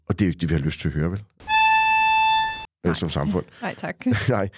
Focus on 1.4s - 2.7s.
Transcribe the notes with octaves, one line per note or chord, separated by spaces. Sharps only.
A5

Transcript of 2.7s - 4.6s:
Nej. Som samfund. Nej, tak. Nej.